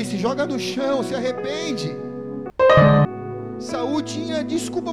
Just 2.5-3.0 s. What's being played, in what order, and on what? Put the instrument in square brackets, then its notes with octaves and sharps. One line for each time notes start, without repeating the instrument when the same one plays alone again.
[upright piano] C5
D#5
[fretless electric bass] D3 G#3 [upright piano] D5